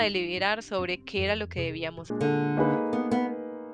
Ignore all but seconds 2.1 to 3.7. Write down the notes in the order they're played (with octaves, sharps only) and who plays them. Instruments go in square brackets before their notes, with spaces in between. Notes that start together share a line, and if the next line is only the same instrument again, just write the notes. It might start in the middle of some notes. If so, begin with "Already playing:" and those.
Already playing: [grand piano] A#2 G#3 D4
[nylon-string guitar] D3
[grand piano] A#3 D#4 G#4 B4
[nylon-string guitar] B3
B3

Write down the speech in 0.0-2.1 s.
deliberar sobre qué era lo que debíamos